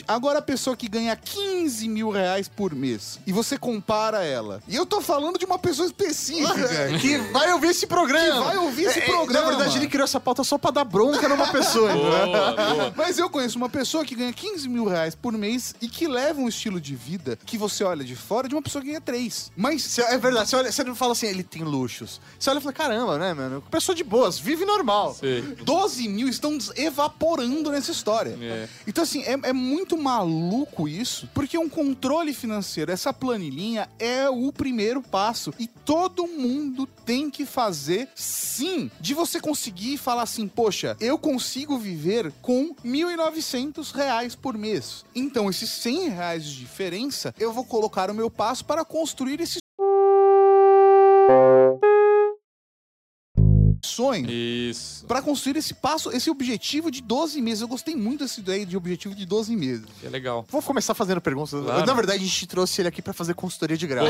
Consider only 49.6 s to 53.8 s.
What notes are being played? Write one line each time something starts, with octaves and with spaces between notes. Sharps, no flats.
G4
C3
G#4
G#1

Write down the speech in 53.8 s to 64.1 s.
sonho. Isso. Para construir esse passo, esse objetivo de 12 meses. Eu gostei muito dessa ideia de objetivo de 12 meses. É legal. Vou começar fazendo perguntas. Claro. Na verdade, a gente trouxe ele aqui pra fazer consultoria de graça.